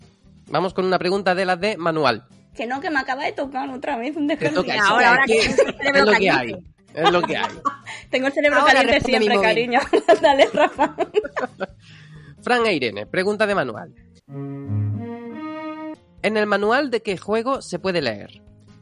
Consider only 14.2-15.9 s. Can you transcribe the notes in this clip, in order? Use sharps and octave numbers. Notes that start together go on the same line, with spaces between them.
C#3
G#2
A#3
D#4